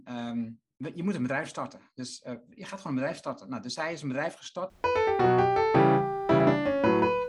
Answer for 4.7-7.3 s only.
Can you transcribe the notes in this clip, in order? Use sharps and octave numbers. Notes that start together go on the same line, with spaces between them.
B4
A4
G4
B2 F#3 F#4
G4
A4
C#3 E3 G3 G4
C#3 E3 G3 E4
E4
D4
C#4
A2 F#3 B4
B4